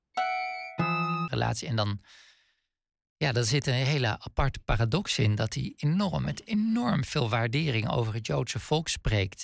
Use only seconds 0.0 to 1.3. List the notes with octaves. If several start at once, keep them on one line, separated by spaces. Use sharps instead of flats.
E5 F#5 C#7 D7
E3 F3 D#6 E6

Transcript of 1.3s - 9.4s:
relatie. En dan, ja, daar zit een hele aparte paradox in. Dat hij enorm, met enorm veel waardering over het Joodse volk spreekt.